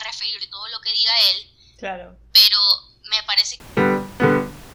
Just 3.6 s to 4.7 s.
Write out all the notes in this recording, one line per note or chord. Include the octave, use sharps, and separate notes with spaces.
D3 G3 B3
D3 G3 B3